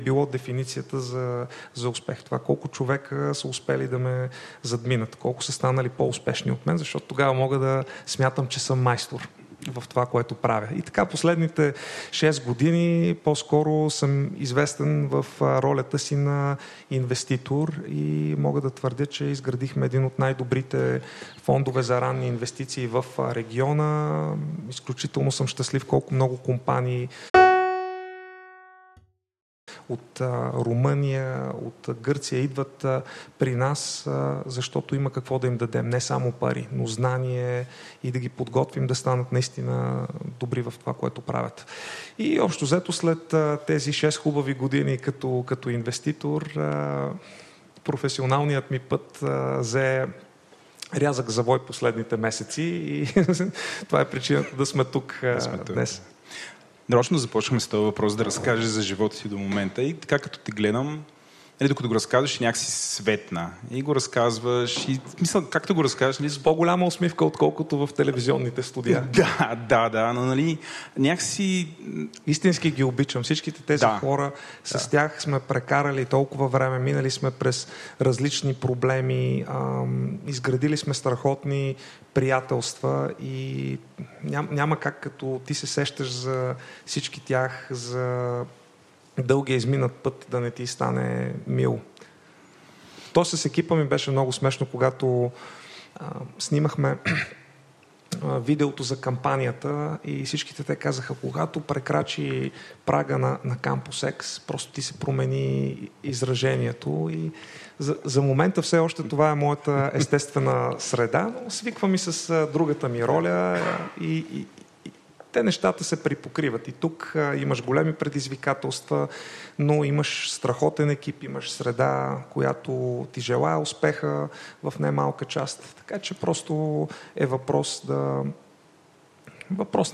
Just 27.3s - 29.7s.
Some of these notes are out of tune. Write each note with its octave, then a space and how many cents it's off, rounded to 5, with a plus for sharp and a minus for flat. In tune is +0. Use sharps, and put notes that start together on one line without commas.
F#4 +10